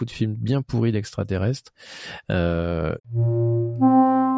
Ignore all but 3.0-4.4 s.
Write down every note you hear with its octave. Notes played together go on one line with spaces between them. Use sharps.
A#2
C4